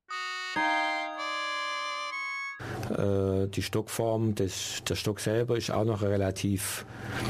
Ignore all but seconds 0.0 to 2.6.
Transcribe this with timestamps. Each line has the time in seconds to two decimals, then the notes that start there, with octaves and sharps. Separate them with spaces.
0.11 F#4 D#6
0.56 D#4 F5 G5 C6 G#6
1.18 D5 C6
2.12 C#6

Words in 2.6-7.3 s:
Äh, die Stockform, des, der Stock selber ist auch noch eine relativ